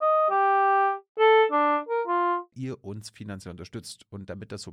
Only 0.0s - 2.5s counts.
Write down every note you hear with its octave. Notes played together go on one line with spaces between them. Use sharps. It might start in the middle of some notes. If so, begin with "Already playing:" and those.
D#5
G4
A4
D4
A#4
F4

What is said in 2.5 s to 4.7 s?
ihr uns finanziell unterstützt. Und damit das so